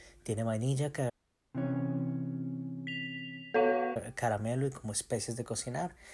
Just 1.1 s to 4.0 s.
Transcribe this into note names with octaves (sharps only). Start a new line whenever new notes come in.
C3 E3 C#4
B6 F7
B3 F#4 A4 C#5 F5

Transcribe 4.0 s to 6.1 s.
caramelo y como especies de cocinar.